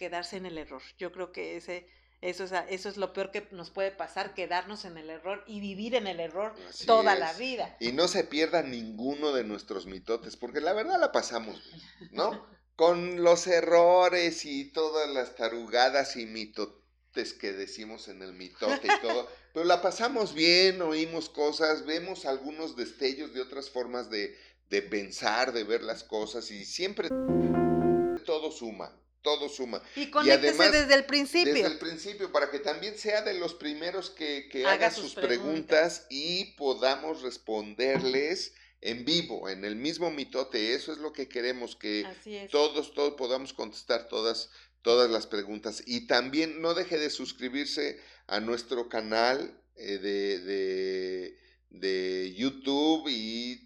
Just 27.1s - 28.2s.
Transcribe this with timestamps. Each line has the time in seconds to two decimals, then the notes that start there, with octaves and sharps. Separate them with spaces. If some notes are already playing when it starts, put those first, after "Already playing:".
Already playing: C4
27.28 E2 F4
27.54 F4
27.81 F4